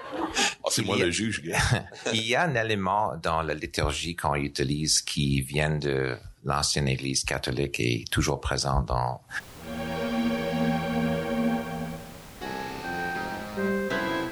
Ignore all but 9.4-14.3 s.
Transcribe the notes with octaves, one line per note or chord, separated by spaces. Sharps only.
E2 A#3 C#5 G5
C2 F#4 A4 G#5
F2 G5
F1 G#2
G3 C5
F#2 C3 B3 E4 A4 C5 E5